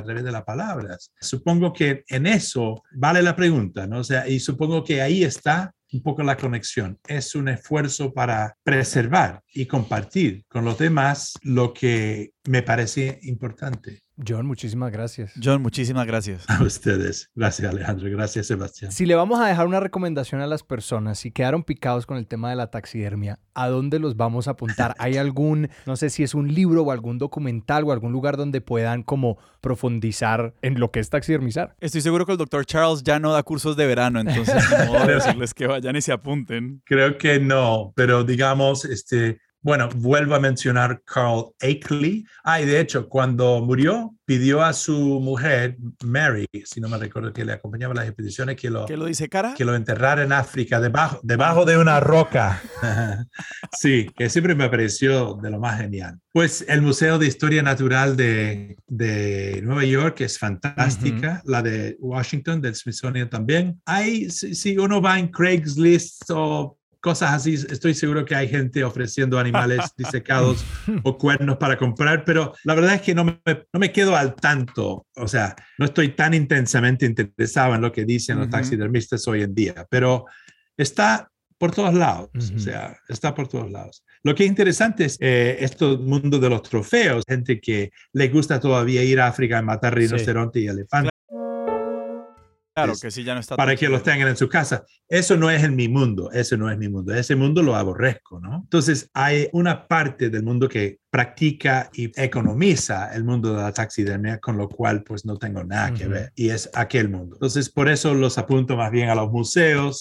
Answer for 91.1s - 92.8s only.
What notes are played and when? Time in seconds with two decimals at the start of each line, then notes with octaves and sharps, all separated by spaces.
91.31 A#3 C#5
91.67 A4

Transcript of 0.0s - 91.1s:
través de las palabras. Supongo que en eso vale la pregunta, ¿no? O sea, y supongo que ahí está un poco la conexión. Es un esfuerzo para preservar y compartir con los demás lo que me parece importante. John, muchísimas gracias. John, muchísimas gracias. A ustedes. Gracias, Alejandro. Gracias, Sebastián. Si le vamos a dejar una recomendación a las personas, si quedaron picados con el tema de la taxidermia, ¿a dónde los vamos a apuntar? ¿Hay algún, no sé si es un libro o algún documental o algún lugar donde puedan como profundizar en lo que es taxidermizar? Estoy seguro que el doctor Charles ya no da cursos de verano, entonces no decirles que vayan y se apunten. Creo que no, pero digamos, este, bueno, vuelvo a mencionar Carl Akeley. Ah, de hecho, cuando murió, pidió a su mujer, Mary, si no me recuerdo que le acompañaba a las expediciones, que lo, ¿Que lo dice cara? Que lo enterrara en África, debajo, debajo de una roca. sí, que siempre me pareció de lo más genial. Pues el Museo de Historia Natural de, de Nueva York es fantástica, la de Washington, del Smithsonian también. Hay, si, si uno va en Craigslist o cosas así. Estoy seguro que hay gente ofreciendo animales disecados o cuernos para comprar, pero la verdad es que no me, no me quedo al tanto. O sea, no estoy tan intensamente interesado en lo que dicen los taxidermistas hoy en día, pero está por todos lados. O sea, está por todos lados. Lo que es interesante es eh, este mundo de los trofeos, gente que le gusta todavía ir a África y matar rinocerontes y elefantes.